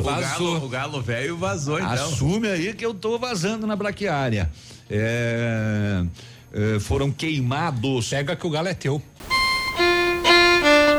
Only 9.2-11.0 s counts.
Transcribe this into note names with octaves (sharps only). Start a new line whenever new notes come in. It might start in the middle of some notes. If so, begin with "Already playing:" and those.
C6
F4
F4
D4